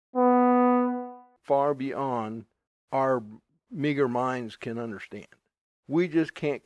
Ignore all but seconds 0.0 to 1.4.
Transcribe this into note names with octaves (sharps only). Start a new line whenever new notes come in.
B3